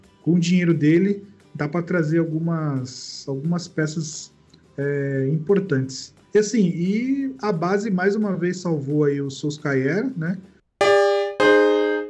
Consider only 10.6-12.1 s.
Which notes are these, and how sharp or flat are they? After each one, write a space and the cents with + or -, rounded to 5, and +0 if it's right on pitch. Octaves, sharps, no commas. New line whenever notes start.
G4 +45 D5 +0
D#4 -30 G#4 +0 C5 +0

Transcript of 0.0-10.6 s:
com o dinheiro dele, dá para trazer algumas, algumas peças eh, importantes. E assim, e a base mais uma vez salvou aí o Solskjaer, né?